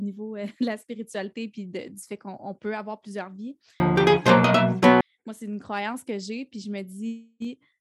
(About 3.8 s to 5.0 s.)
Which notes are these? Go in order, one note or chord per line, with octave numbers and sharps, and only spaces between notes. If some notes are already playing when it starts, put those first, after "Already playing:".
Already playing: D#2 D3 F3
G4
G#4
B2 F#3 A#3 C5
D#5
E5
B2 F#3 B3